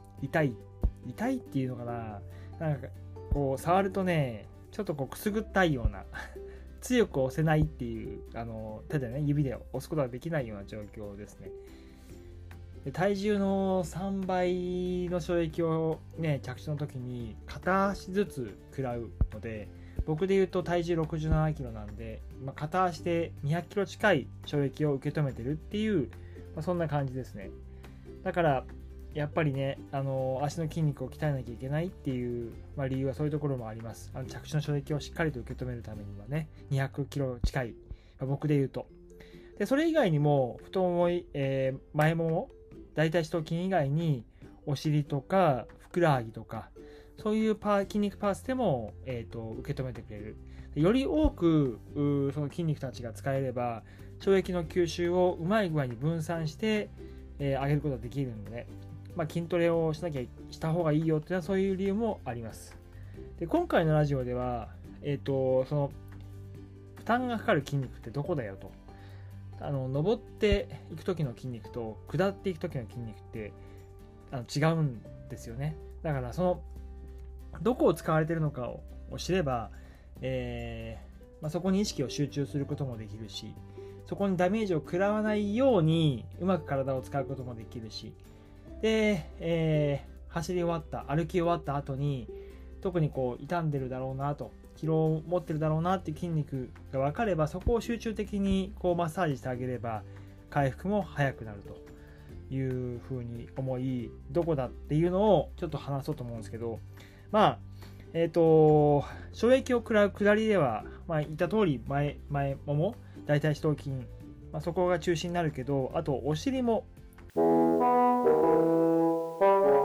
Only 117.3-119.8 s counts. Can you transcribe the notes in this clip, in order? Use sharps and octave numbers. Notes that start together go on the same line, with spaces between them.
E2
B3
D#2
E3
G3
C#3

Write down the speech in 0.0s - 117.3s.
痛い。痛いっていうのかななんかこう触るとね、ちょっとこうくすぐったいような強く押せないっていうあの手でね指で押すことができないような状況ですね で体重の3倍の衝撃をね着地の時に片足ずつ食らうので 僕で言うと体重67キロなんで、まあ、片足で200キロ近い衝撃を受け止めてるっていう、まあ、そんな感じですねだからやっぱりね、あの足の筋肉を鍛えなきゃいけないっていう、まあ、理由はそういうところもあります。あの着地の衝撃をしっかりと受け止めるためにはね、200キロ近い、まあ、僕で言うと。で、それ以外にも、太もも、えー、前もも、大腿四頭筋以外に、お尻とか、ふくらはぎとか、そういうパー筋肉パーツでも、え、ー、と、受け止めてくれる。より多く、その筋肉たちが使えれば、衝撃の吸収をうまい具合に分散して、えー、上げることができるので、まあ、筋トレをしなきゃした方がいいよっていうのはそういう理由もあります。で今回のラジオでは、えっ、ー、と、その、負担がかかる筋肉ってどこだよと。あの、登っていく時の筋肉と下っていく時の筋肉ってあの違うんですよね。だからその、どこを使われてるのかを知れば、えーまあ、そこに意識を集中することもできるし、そこにダメージを食らわないようにうまく体を使うこともできるし、で、えー、走り終わった、歩き終わった後に、特にこう傷んでるだろうなと疲労を持ってるだろうなっていう筋肉が分かればそこを集中的にこうマッサージしてあげれば回復も早くなると。いうふうに思いどこだっていうのをちょっと話そうと思うんですけどまあえっ、ー、と衝撃を食らう下りでは、まあ、言った通り前前もも大腿四頭筋、まあ、そこが中心になるけどあとお尻も